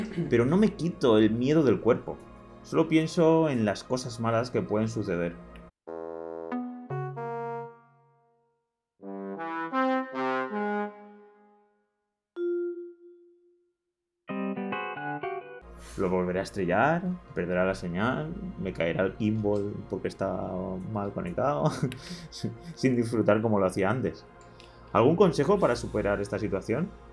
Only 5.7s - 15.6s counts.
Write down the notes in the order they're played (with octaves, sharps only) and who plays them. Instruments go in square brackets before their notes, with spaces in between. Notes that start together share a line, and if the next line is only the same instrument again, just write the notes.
[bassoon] E2
[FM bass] B3
[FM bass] C#3 [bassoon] F#4
[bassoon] A#3
[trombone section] G2
E3
C4
C3
G#3
[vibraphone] F4
[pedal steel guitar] G3 C4 D#5
G3 B3
F#4 G#4 B4 C5
D3 F#5 G#5 F#6
F#4 G4 F5
B4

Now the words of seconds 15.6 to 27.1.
Lo volveré a estrellar, perderá la señal, me caerá el gimbal porque está mal conectado, sin disfrutar como lo hacía antes. ¿Algún consejo para superar esta situación?